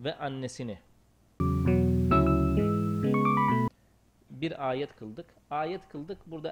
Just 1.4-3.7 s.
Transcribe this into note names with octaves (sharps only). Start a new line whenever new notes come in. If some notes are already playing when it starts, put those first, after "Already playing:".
Already playing: E2 C#3 F#3 D6
E2 B2 F#3
D2 C#3 F#3 C#4 E4 E6
E6
G#2 E3 G#3
C#3 G#3 B3
C#6
D6
B5
B2 A3 B5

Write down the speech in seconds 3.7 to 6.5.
bir ayet kıldık. Ayet kıldık. Burada